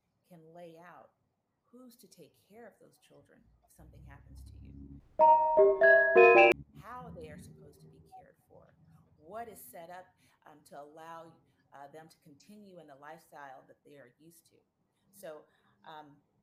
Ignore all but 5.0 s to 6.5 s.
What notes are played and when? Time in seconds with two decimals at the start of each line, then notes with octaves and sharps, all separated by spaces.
5.19 D#5 A#5
5.57 G4 D#5
5.81 E5 G#6
6.16 F#4 A#4 F5 A6 D#7
6.35 F4 D5 G5 D7 E7 F7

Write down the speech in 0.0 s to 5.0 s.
can lay out who's to take care of those children if something happens to you,